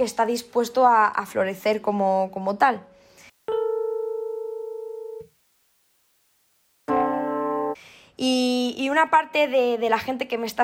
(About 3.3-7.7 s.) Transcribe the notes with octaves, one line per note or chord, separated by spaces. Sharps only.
A4 A#4
D3 C4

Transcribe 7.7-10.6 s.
Y, una parte de, la gente que me está